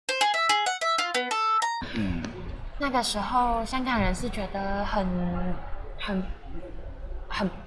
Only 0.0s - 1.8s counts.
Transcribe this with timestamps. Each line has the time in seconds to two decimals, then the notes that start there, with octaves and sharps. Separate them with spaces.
0.09 C5
0.21 G#4
0.34 E5
0.49 G#4
0.66 F#5
0.81 E5
0.98 F4
1.15 B3
1.31 A4
1.62 A#5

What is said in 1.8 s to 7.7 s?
嗯，那个时候香港人是觉得很很很